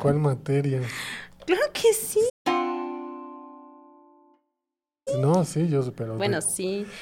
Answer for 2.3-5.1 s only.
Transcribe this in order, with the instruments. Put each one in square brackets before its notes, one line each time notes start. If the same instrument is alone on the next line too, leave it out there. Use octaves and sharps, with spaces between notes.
[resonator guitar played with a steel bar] C4 D4 F4 F#5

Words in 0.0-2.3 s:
cuál materia? Claro que sí.